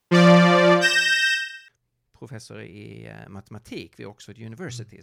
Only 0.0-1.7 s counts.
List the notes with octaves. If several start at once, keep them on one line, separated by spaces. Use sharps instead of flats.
F3 D5
G6 A#6 E7